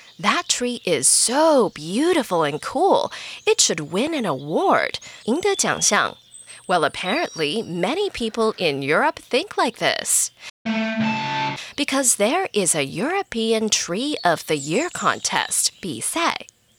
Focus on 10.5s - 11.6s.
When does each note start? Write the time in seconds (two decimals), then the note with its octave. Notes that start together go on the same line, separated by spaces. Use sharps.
10.66 A3
11.00 C#2 A5